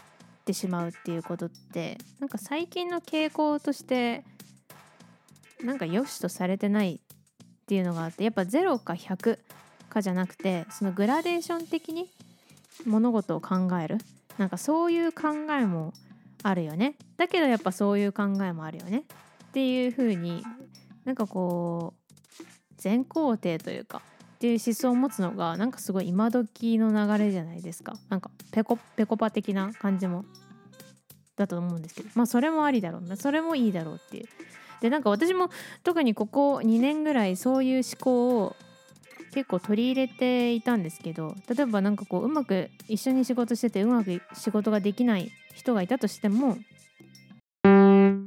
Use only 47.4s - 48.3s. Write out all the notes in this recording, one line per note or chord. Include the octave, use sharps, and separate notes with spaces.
G3